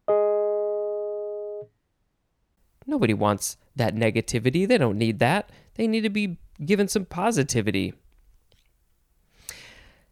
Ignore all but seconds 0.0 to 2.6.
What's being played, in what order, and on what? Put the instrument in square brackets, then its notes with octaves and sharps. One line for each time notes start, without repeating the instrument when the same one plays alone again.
[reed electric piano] G#4 D#5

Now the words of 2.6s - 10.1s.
nobody wants that negativity. They don't need that. They need to be given some positivity.